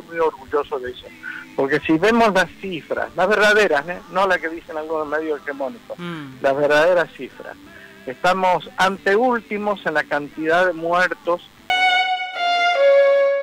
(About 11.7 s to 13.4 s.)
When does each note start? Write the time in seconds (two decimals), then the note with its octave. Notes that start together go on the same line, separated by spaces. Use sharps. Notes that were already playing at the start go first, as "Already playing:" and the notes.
Already playing: F#5
12.37 F5
12.77 C#5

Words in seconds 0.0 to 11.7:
muy orgulloso de eso. Porque si vemos las cifras, las verdaderas, ¿eh? no las que dicen algunos medios hegemónicos, mm. las verdaderas cifras, estamos anteúltimos en la cantidad de muertos